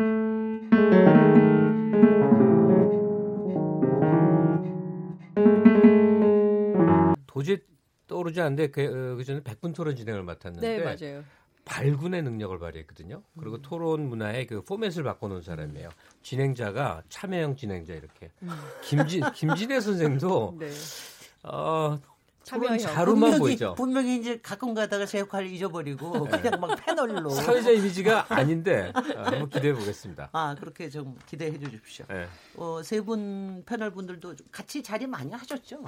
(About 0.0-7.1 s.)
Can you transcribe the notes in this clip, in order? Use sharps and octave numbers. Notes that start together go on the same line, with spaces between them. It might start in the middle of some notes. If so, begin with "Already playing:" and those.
Already playing: A3
A3
G#3
F#3
D#3
A3
G#3
A3
G#3
A3
G#3
C#3
A2
C3
E3
G#3
F#3
G#3
G#3
F#3
D#3
C3
C#3
D#3
E3
F#3
G#3
A3
G#3
A3
G#3
A3
G#3
F#3
E3
F#2